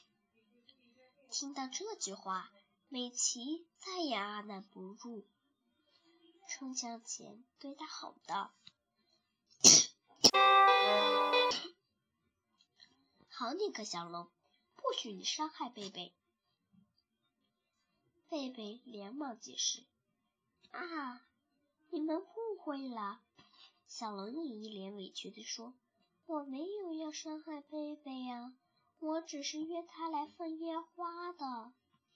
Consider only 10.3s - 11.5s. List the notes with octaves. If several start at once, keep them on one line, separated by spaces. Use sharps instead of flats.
G4 C5
B4
G#3
D4
B4